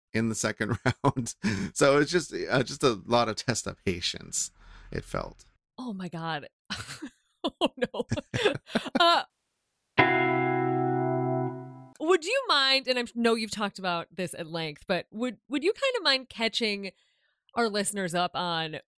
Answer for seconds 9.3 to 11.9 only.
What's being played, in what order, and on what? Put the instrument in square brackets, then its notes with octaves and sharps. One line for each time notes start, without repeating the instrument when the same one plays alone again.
[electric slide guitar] C3 E4 F#4 F5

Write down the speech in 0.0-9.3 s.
in the second round. so it's just, uh, just a lot of test of patience, it felt. Oh my god. oh no. uh,